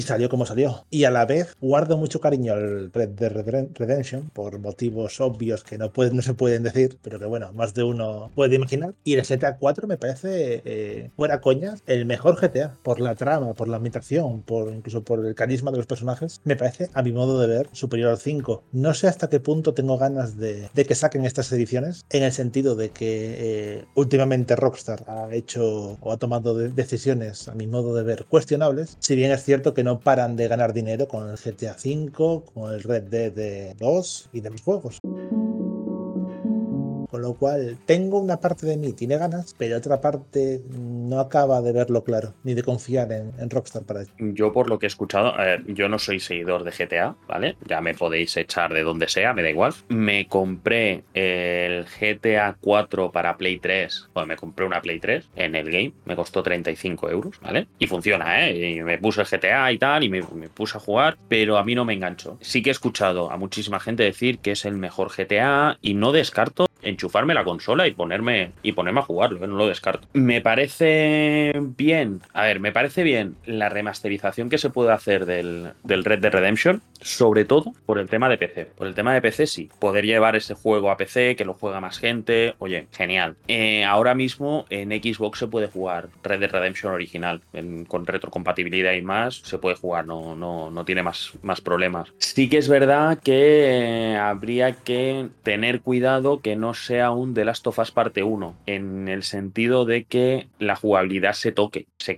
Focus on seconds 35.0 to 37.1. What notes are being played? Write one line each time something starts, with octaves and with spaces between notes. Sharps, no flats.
F#3
A3
F#3
F#3
F#3
A3
C#3